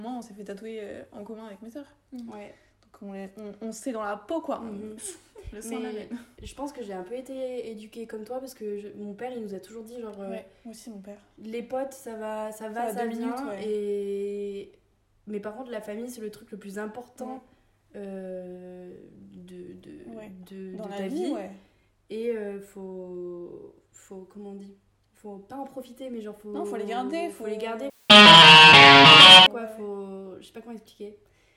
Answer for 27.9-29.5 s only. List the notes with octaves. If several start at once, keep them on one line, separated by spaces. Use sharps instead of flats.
G#3
E3
D#3
C#3
D#3
F#3